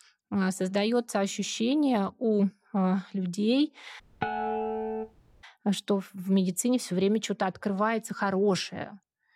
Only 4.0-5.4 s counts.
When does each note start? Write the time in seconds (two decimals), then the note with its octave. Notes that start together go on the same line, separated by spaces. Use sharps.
4.22 A3 A4 F#5 G#5 F#6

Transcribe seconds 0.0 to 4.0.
а, создается ощущение у людей,